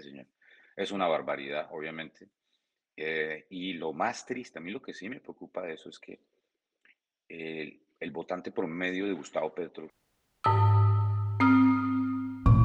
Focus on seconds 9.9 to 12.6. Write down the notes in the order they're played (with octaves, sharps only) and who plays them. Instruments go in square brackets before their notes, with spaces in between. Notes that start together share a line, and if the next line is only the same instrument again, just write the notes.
[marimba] G#2 D#6 E6
C4 D#6 F6
[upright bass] A2 [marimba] C3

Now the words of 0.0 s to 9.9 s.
señor. Es una barbaridad, obviamente. Eh, y lo más triste, a mí lo que sí me preocupa de eso es que el, el votante promedio de Gustavo Petro,